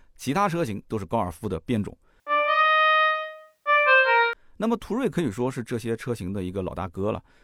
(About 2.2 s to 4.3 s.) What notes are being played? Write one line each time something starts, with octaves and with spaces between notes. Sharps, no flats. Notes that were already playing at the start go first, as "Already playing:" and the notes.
D5
D#5
D5
C5
A#4